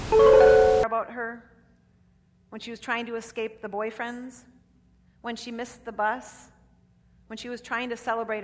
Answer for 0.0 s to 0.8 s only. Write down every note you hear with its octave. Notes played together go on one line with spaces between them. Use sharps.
A4
C#5
C5
A4
F#5